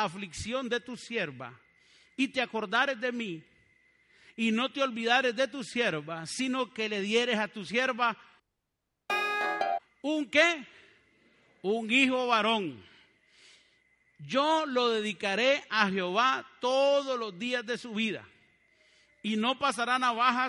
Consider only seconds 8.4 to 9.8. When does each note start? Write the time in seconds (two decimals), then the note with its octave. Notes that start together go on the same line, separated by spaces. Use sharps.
9.10 F#3 C#4 G#4
9.41 E3 F#4 D5
9.61 E5 F5 G5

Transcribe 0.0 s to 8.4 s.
aflicción de tu sierva y te acordares de mí y no te olvidares de tu sierva, sino que le dieres a tu sierva